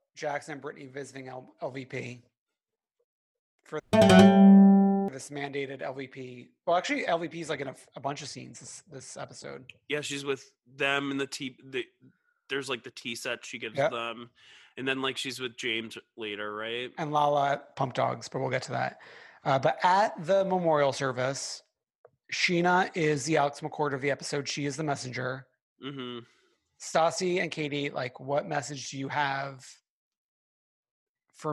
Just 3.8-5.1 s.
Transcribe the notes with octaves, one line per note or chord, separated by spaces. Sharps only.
A3
G3
F#3
G3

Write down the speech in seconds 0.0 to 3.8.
Jackson and Brittany visiting L- LVP for